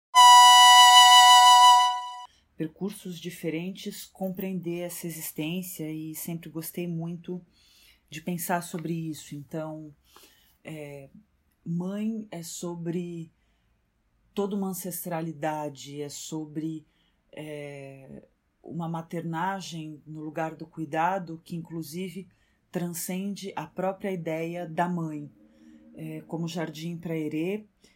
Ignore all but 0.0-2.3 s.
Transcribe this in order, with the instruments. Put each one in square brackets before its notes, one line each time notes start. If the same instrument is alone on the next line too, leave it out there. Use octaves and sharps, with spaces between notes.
[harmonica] F#5 B5